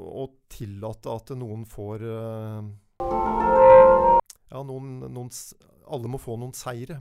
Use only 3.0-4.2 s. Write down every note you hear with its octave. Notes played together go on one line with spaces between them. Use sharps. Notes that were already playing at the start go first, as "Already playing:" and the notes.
Already playing: F3 F4 G4
A3 A4
A#4
F3 A4
C5
G2 A#4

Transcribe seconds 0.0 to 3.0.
Og tillate at noen får eh,